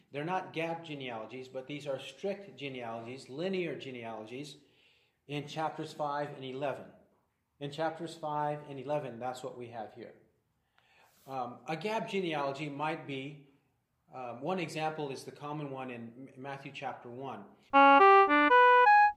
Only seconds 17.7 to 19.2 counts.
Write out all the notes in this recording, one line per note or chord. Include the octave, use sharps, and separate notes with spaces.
C#4
G4
D4
B4
G#5